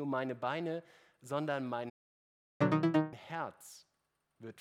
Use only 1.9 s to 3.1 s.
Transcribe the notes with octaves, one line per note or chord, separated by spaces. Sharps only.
B2 D3 F#3 D4
D#3 D#4
E3 E4
D#3 D#4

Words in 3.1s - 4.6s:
Herz wird